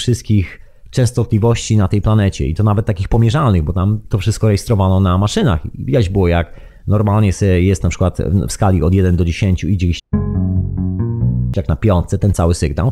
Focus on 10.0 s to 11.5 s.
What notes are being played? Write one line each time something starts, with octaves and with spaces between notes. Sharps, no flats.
F#1 G#3
F#2
F#1
F#2
A#2
B1